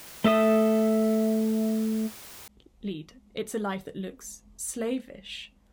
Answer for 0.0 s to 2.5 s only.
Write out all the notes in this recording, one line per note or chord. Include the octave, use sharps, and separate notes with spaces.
A3 A4 E5 D#6